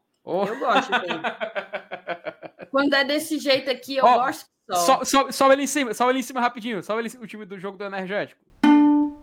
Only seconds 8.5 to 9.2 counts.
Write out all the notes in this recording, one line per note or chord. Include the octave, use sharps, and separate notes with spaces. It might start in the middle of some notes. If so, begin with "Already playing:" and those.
D4